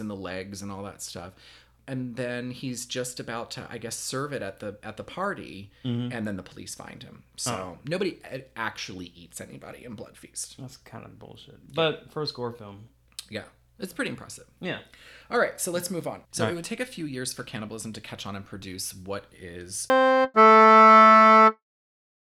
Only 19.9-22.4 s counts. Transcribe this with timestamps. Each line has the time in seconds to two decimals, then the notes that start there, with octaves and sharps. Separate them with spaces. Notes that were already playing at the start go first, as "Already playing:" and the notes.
Already playing: C4 C5
20.36 A3 A4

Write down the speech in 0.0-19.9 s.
and the legs and all that stuff. And then he's just about to, I guess, serve it at the at the party, Mm-hmm. and then the police find him. So Oh. nobody actually eats anybody in Blood Feast. That's kind of bullshit. But for a score film, Yeah, it's pretty impressive. yeah. All right, so let's move on. So right. it would take a few years for cannibalism to catch on and produce what is